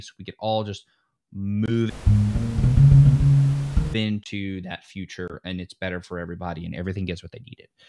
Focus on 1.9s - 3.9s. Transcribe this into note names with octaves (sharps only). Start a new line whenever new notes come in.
G#2
A#2
A#2
B2
C#3
C#3
B2
C#3
D#3